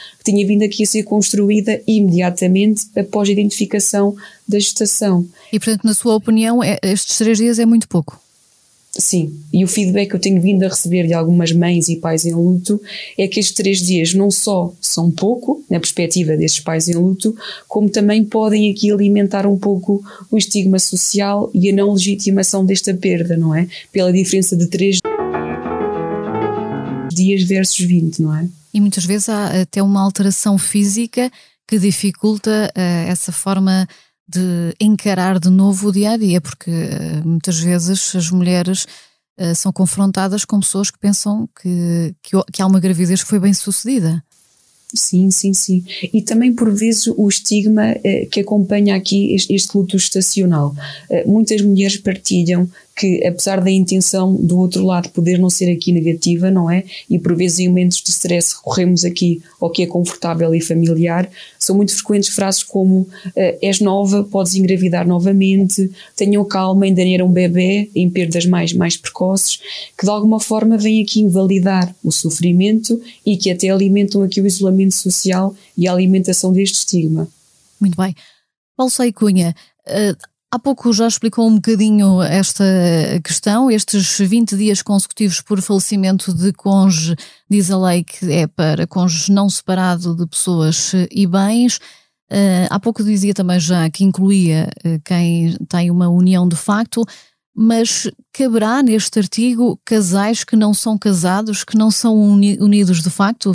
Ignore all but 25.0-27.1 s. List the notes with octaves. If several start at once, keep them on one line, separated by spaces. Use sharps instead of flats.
A4
G#4
D#2 F#4
D#2
E2
E2
A4
G#3 G#4
E3
G#3
A2
A4
F#3 G#4
A3
C#2
C3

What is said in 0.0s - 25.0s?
que tinha vindo aqui a ser construída imediatamente após a identificação da gestação. E, portanto, na sua opinião, é, estes três dias é muito pouco? Sim, e o feedback que eu tenho vindo a receber de algumas mães e pais em luto é que estes três dias não só são pouco, na perspectiva destes pais em luto, como também podem aqui alimentar um pouco o estigma social e a não legitimação desta perda, não é? Pela diferença de três